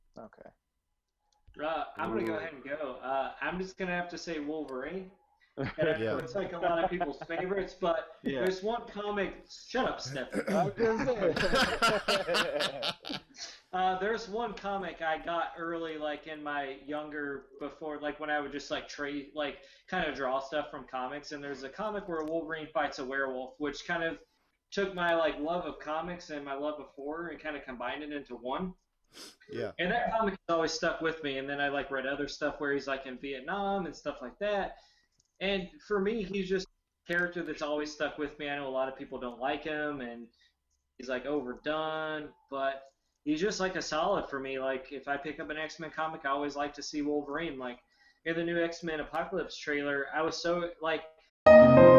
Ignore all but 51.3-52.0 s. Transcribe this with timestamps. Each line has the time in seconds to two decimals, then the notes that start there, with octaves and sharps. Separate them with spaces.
51.46 A#3 D#5
51.61 C3
51.77 F3 C5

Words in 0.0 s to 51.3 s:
Okay. Uh, I'm gonna go ahead and go. Uh, I'm just gonna have to say Wolverine. And I know Yeah. it's like a lot of people's favorites, but Yeah. there's one comic. Shut up, Stephen. I was gonna say. Uh, there's one comic I got early, like in my younger before, like when I would just like trade, like kind of draw stuff from comics. And there's a comic where Wolverine fights a werewolf, which kind of took my like love of comics and my love of horror and kind of combined it into one. Yeah. And that comic has always stuck with me. And then I like read other stuff where he's like in Vietnam and stuff like that. And for me, he's just a character that's always stuck with me. I know a lot of people don't like him and he's like overdone, but he's just like a solid for me. Like if I pick up an X Men comic, I always like to see Wolverine. Like in the new X Men Apocalypse trailer, I was so like